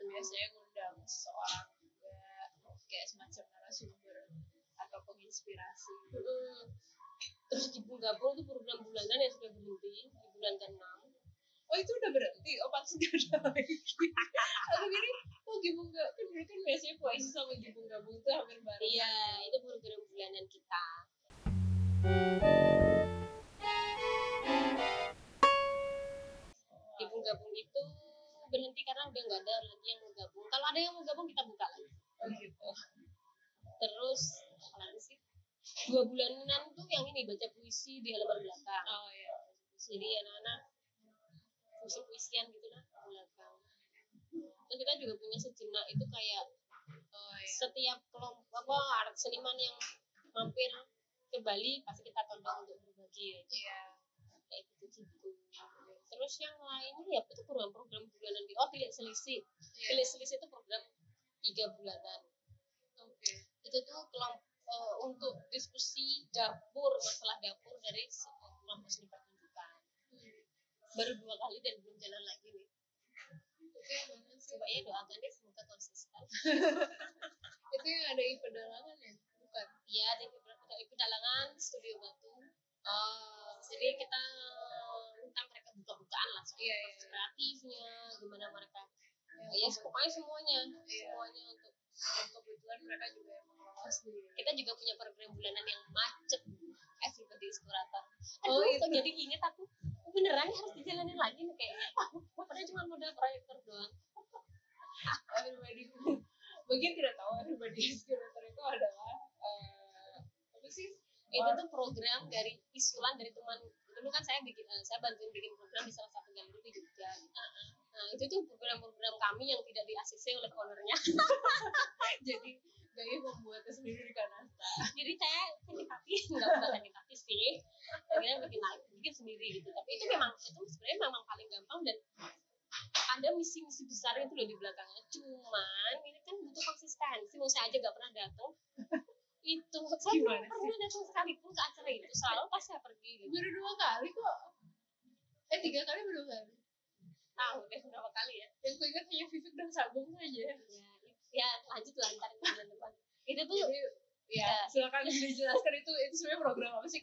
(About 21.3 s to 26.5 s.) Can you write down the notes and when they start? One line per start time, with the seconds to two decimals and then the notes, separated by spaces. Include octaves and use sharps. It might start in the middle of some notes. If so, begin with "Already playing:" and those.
21.46 F#2
22.04 F#3 G4 F#5
22.41 F#1 D3 D5 D#5 A5
22.80 F2 A4
23.61 G#4 A#5
23.97 A4 B4 C#6
24.44 C4 C#4 E4 G4 G#4 A5
24.77 G4 A4 B4 D#5 F5 F#5
25.43 C#5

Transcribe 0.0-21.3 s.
biasanya ngundang seseorang juga kayak semacam narasumber atau penginspirasi. Terus gabung-gabung itu program bulanan yang sudah berhenti di bulan ke-6. Oh itu udah berhenti, oh pantas gak ada lagi. Aku gini, oh gabung gak kan dulu kan biasanya puisi sama gabung gabung tuh hampir bareng. Iya, itu program bulanan kita.